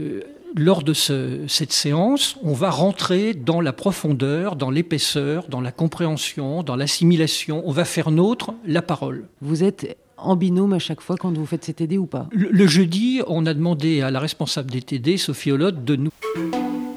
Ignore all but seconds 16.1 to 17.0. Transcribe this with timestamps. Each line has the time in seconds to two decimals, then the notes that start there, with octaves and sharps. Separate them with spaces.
16.23 A4 C#6
16.35 F3 E4
16.53 B3 D4